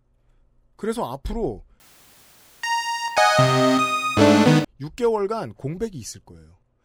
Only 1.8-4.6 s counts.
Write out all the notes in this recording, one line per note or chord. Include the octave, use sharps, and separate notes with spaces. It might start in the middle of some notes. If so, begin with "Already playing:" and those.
A#5
D#5 F#5 G#5
C3 D#5
D#6
G#2 A3 D4
D#3 B3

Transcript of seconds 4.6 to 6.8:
6개월간 공백이 있을 거예요.